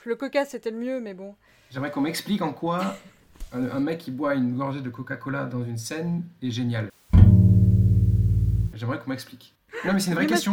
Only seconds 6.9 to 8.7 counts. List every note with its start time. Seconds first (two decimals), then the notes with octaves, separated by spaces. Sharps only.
7.13 A1 F#2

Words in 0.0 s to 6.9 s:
Le coca, c'était le mieux, mais bon. J'aimerais qu'on m'explique en quoi un, un, mec qui boit une gorgée de Coca-Cola dans une scène est génial.